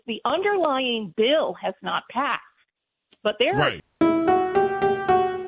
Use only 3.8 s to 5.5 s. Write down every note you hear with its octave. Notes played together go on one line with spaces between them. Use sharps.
E4
F#4
G4
G4
F#4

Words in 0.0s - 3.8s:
the underlying bill has not passed, but they're right.